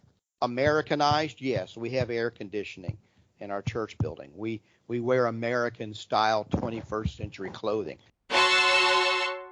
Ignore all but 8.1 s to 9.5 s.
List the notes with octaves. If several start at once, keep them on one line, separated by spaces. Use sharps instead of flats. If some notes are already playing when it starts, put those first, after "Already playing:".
F#4 C#5 A5 C6 C#6 E6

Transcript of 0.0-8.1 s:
Americanized? Yes, we have air conditioning in our church building. We we wear American style 21st century clothing.